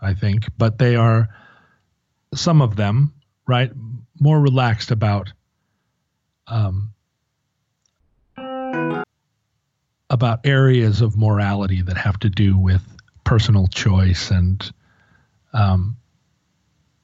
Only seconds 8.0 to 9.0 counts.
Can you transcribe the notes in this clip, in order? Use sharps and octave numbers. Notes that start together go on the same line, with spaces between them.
C4
D#3 B3 E4 B4
F3 F#3 G#4 F5 F#5